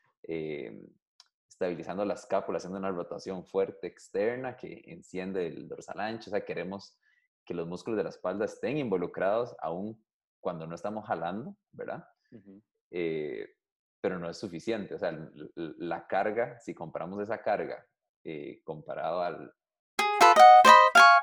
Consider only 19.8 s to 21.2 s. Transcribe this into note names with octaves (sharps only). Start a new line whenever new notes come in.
G#4
F4 A4 B4
D#5 F#5
C5 D5 D#5 B5
F5 G#5 C#6